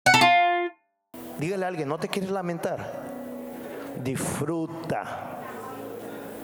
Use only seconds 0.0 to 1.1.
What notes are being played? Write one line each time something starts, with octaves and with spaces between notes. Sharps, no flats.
F#5
A4
F4